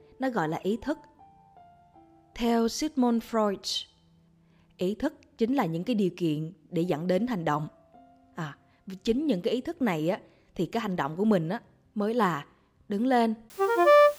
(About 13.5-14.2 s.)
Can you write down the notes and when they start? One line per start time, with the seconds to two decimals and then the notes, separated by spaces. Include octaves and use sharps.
13.59 G4
13.68 A#4
13.77 F4
13.86 D5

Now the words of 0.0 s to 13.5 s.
nó gọi là ý thức theo Sigmund Freud ý thức chính là những cái điều kiện để dẫn đến hành động. À chính những cái ý thức này á thì cái hành động của mình á mới là đứng lên